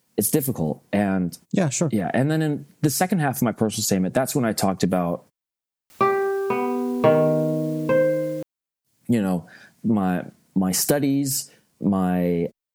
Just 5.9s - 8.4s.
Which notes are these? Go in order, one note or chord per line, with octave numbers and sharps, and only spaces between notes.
G4
B3
D#3
C5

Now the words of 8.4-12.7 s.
you know my my studies, my